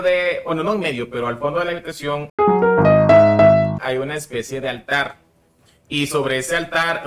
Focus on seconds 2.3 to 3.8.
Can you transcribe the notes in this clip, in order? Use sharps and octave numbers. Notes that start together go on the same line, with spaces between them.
G#4
F#3
A#4
G#1
D#5
G#2 E5
G#1 E5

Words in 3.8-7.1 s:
hay una especie de altar. Y sobre ese altar,